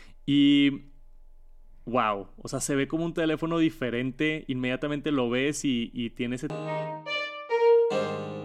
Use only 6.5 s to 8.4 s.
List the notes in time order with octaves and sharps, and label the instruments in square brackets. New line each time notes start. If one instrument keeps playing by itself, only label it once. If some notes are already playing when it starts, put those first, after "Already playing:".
Already playing: [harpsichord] D#2 D#3 G#3 D4 G4
[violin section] D#4
D5
A#4
[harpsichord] G#2 D#3 G3 D4 [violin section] C5